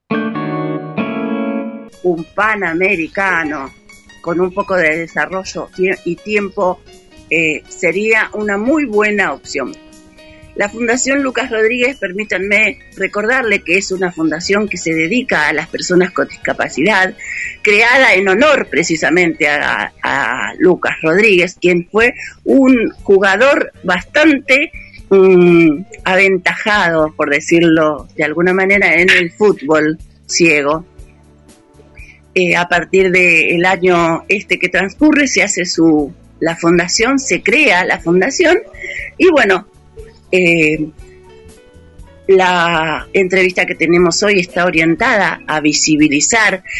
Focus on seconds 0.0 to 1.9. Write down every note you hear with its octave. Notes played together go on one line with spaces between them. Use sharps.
A3 A#3 D4 G6
D#3 D4 F#4 C#5
A3 A#3 C#4 E4 C#5